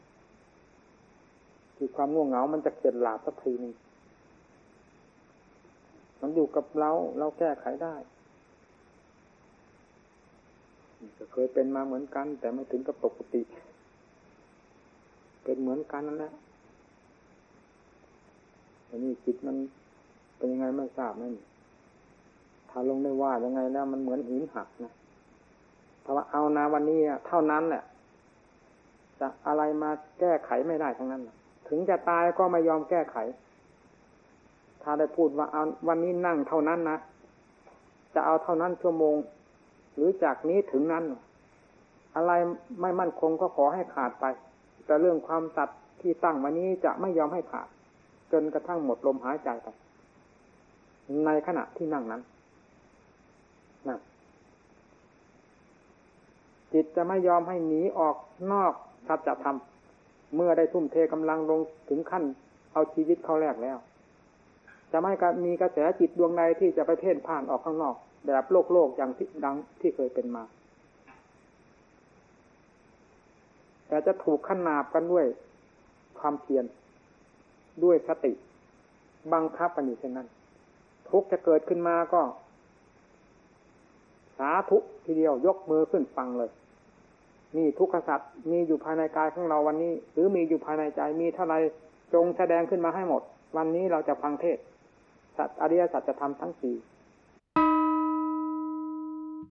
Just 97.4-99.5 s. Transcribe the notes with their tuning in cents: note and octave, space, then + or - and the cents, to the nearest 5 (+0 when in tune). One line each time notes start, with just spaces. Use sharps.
D#4 +0 B5 +0 D#6 +40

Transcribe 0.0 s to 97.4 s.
ที่ความง่วงเหงา มันจะเกิดหลาบสักทีนึงมันอยู่กับเราเราแก้ไขได้ก็เคยเป็นมาเหมือนกัน แต่ไม่ถึงกับปกติเป็นเหมือนกันนั่นแหละอันนี้จิตมันเป็นยังไงไม่ทราบนั่นถ้าลงได้ว่ายังไงแล้วมันเหมือนหินหักนะถ้าว่าเอานาวันนี้เท่านั้นแหละจะอะไรมาแก้ไขไม่ได้ทั้งนั้นถึงจะตายก็ไม่ยอมแก้ไขถ้าได้พูดว่าเอาวันนี้นั่งเท่านั้นนะจะเอาเท่านั้นชั่วโมงหรือจากนี้ถึงนั้นอะไรไม่มั่นคงก็ขอให้ขาดไปแต่เรื่องความสัตย์ที่ตั้งวันนี้จะไม่ยอมให้ขาดจนกระทั่งหมดลมหายใจไปในขณะที่นั่งนั้นนะจิตจะไม่ยอมให้หนีออกนอกสัจธรรมเมื่อได้ทุ่มเทกำลังลงถึงขั้นเอาชีวิตเข้าแรกแล้วจะไม่มีกระแสจิตดวงใดที่จะไปเพ่นผ่านออกข้างนอกแบบโลกโลกอย่างที่ดังที่เคยเป็นมาแต่จะถูกขนาบกันด้วยความเพียรด้วยสติบังคับกันอยู่เช่นนั้นทุกจะเกิดขึ้นมาก็สาธุทีเดียวยกมือขึ้นฟังเลยนี่ทุกขสัตว์มีอยู่ภายในกายของเราวันนี้ หรือมีอยู่ภายในใจมีเท่าไรจงแสดงขึ้นมาให้หมดวันนี้เราจะฟังเทศอริยสัจจะทำทั้งสี่